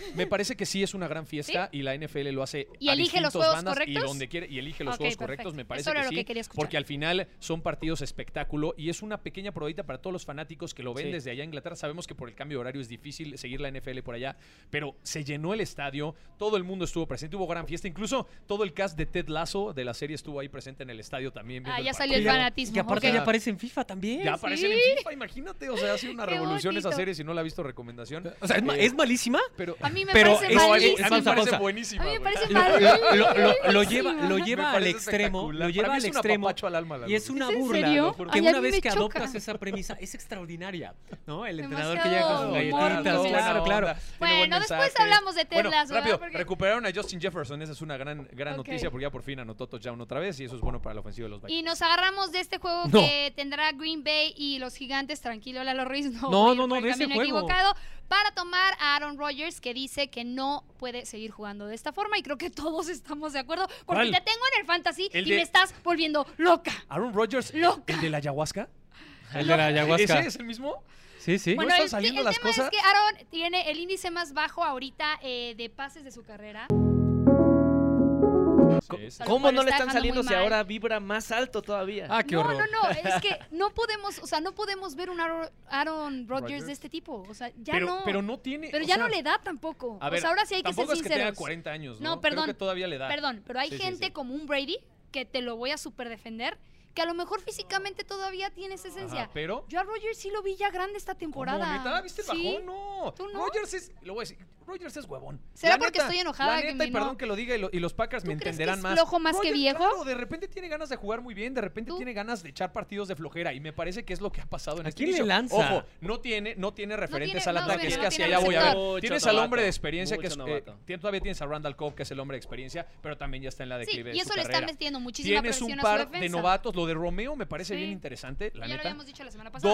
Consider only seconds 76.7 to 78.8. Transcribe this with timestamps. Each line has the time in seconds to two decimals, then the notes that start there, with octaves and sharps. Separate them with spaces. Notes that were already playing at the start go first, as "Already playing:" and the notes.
Already playing: E2 B2 G#3 G#4
77.27 C#4
77.38 E4
77.99 C#4
78.22 G#4
78.34 F#4
78.47 E4
78.58 E3 C#4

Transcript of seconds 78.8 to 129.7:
Sí, O sí. sea, lo ¿Cómo no le está están saliendo si mal. ahora vibra más alto todavía? Ah, qué no, horror. no, no, es que no podemos, o sea, no podemos ver un Aaron, Aaron Rodgers de este tipo, o sea, ya pero, no. pero no tiene. Pero o ya sea, no le da tampoco. A ver, o sea, ahora sí hay que ser tampoco es que sinceros. tenga 40 años, ¿no? No, Creo perdón. que todavía le da. Perdón, pero hay Sí, sí, gente sí. como un Brady que te lo voy a super defender, que a lo mejor físicamente todavía tiene esa esencia. Ajá, pero- Yo a Rodgers sí lo vi ya grande esta temporada. ¿Cómo? ¿Viste el Sí. bajón? No. ¿Tú no? Rogers es, lo voy a decir, Rogers es huevón. ¿Será La porque neta, estoy enojada La que neta, y perdón no- que lo diga y, lo- y los Packers me ¿Tú crees que entenderán es más. flojo más que viejo? Claro, de repente tiene ganas de jugar muy bien, de repente ¿Tú? tiene ganas de echar partidos de flojera y me parece que es lo que ha pasado en ¿A este quién le inicio. lanza? Ojo, no tiene, no tiene referentes tiene- al no, ataque, no es que hacia allá voy a ver. Mucho Tienes al hombre de experiencia que es, eh, todavía tienes a Randall Cobb, que es el hombre de experiencia, pero también ya está en la Sí, declive y de eso su le está metiendo muchísima Tienes presión un a su par de novatos, lo de Romeo me parece bien interesante, la ya lo neta. habíamos dicho la semana pasada.